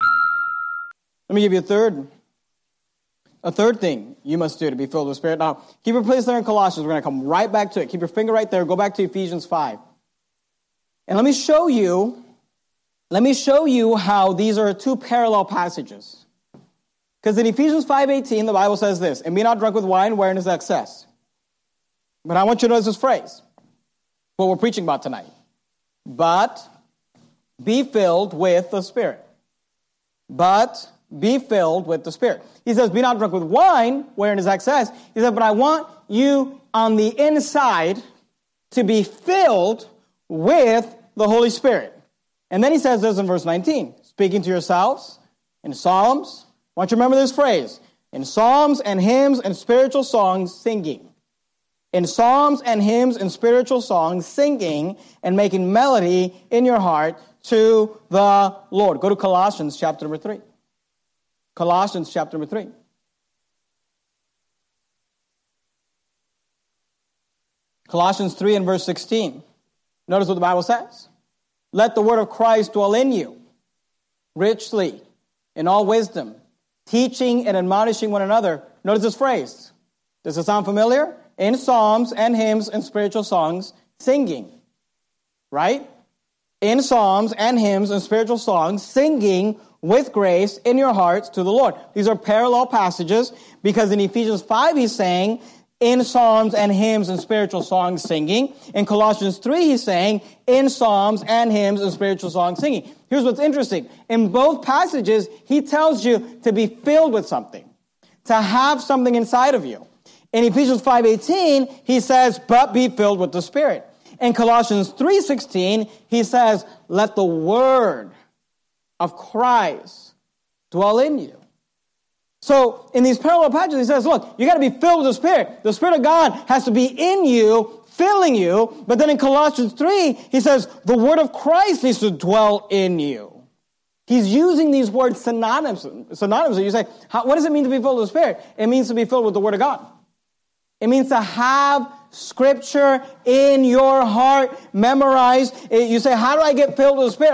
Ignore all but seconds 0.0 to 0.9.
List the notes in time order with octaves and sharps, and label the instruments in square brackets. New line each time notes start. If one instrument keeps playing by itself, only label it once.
[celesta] E6 F6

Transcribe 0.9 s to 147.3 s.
Let me give you a third. A third thing you must do to be filled with Spirit. Now, keep your place there in Colossians. We're going to come right back to it. Keep your finger right there. Go back to Ephesians 5. And let me show you, let me show you how these are two parallel passages. Because in Ephesians 5.18, the Bible says this, And be not drunk with wine wherein is excess. But I want you to notice this phrase, what we're preaching about tonight. But be filled with the Spirit but be filled with the Spirit. He says, be not drunk with wine, wherein is excess. He said, but I want you on the inside to be filled with the Holy Spirit. And then he says this in verse 19, speaking to yourselves in Psalms. I want you to remember this phrase. In psalms and hymns and spiritual songs, singing. In psalms and hymns and spiritual songs, singing and making melody in your heart to the Lord. Go to Colossians chapter number 3. Colossians chapter number 3. Colossians 3 and verse 16. Notice what the Bible says. Let the word of Christ dwell in you richly in all wisdom, teaching and admonishing one another. Notice this phrase. Does it sound familiar? In psalms and hymns and spiritual songs, singing. Right? In psalms and hymns and spiritual songs, singing with grace in your hearts to the Lord. These are parallel passages because in Ephesians 5 he's saying in psalms and hymns and spiritual songs singing. In Colossians 3 he's saying in psalms and hymns and spiritual songs singing. Here's what's interesting. In both passages he tells you to be filled with something, to have something inside of you. In Ephesians 5:18 he says, "But be filled with the Spirit." In Colossians 3:16, he says, "Let the word of Christ dwell in you." So, in these parallel passages, he says, look, you got to be filled with the Spirit. The Spirit of God has to be in you, filling you. But then in Colossians 3, he says, the word of Christ needs to dwell in you. He's using these words synonymously. You say, what does it mean to be filled with the Spirit? It means to be filled with the Word of God. It means to have scripture in your heart memorized. You say, how do I get filled with the Spirit?